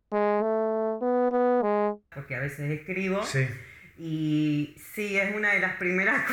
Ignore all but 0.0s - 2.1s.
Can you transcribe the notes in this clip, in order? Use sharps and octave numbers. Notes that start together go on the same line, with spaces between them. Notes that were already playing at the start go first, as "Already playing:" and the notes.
G#3
A3
B3
B3
G#3